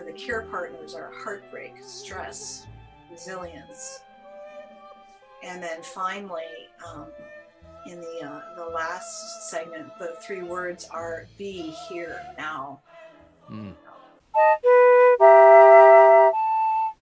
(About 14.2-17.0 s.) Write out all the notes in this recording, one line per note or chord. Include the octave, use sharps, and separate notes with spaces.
D#5 A5
B4
G4 E5 A#5
A5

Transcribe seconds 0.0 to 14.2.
the care partners are heartbreak, stress, resilience, and then finally um, in the uh, the last segment, the three words are "be here now." Mm.